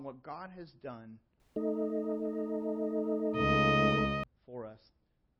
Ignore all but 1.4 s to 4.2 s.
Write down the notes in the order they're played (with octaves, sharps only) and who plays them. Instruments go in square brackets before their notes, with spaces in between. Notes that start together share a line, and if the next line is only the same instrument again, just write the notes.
[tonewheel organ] A3 D#4
[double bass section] C#2 [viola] D#5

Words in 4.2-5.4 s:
for us.